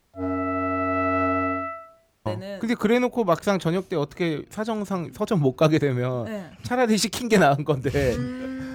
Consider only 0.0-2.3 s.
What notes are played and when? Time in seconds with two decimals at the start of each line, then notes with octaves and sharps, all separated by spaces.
0.16 F#2 E5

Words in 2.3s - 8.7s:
되는. 근데 그래놓고 막상 저녁 때 어떻게 사정상 서점 못 가게 되면 네. 차라리 시킨 게 나은 건데. 음.